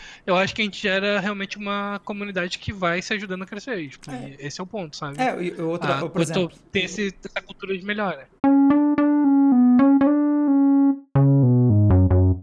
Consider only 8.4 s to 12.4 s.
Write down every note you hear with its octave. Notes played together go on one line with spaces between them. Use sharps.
C#4
D4
D4
C#4
B3
C#4
C#4
D4
C#4
C#3
B2
G#2
F#2
F#2